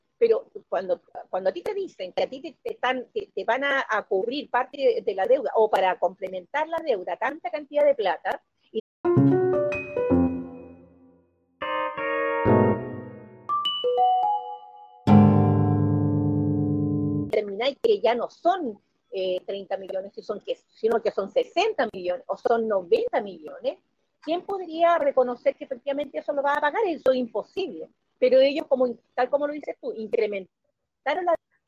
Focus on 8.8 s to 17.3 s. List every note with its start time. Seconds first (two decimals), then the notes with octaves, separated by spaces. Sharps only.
9.05 F4
9.16 C#3
9.31 F#4
9.53 D5
9.72 D#7
9.96 B4
10.10 F2
11.62 D#4 C5 D5
11.97 D#4 A#4 C#5
12.45 G#2 B2 A3
13.49 D6
13.65 F#7
13.84 B4
13.97 F#5
14.23 G#5
15.07 D#2 G#2 D3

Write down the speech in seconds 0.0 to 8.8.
Pero cuando, cuando a ti te dicen que a ti te, están, te, van a, cubrir parte de, la deuda o para complementar la deuda tanta cantidad de plata y